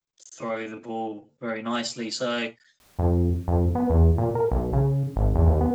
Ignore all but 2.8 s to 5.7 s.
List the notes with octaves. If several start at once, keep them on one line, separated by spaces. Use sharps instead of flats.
F2
F2
B3
E2
A#2
A#4
B1
C#3
G#1
E2
D#2
B3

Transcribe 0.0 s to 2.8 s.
throw the ball very nicely. So